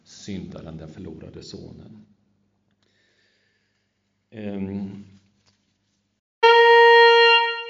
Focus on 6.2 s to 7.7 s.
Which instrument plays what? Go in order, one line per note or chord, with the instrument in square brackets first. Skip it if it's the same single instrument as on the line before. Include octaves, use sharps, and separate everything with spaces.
[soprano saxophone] A#4